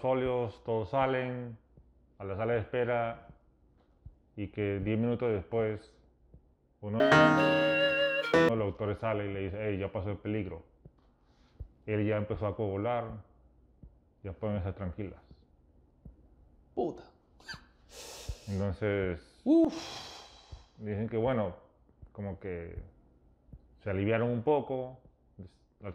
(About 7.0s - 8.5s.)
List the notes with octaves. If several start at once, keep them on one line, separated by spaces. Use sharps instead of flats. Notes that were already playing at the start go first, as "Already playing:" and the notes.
Already playing: C#3 D#5
D#3
C#5
A#4
E3 B4